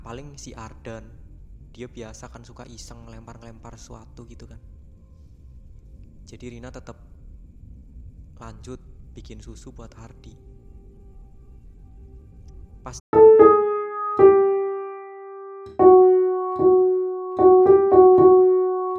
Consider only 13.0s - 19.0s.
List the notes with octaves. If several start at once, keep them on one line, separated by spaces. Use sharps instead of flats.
A4
G#4
G4
F#4
F#4
F#4
G4
F#4
F#4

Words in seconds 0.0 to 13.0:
paling si Ardan dia biasa kan suka iseng lempar-lempar sesuatu gitu kan jadi Rina tetap lanjut bikin susu buat Ardi pas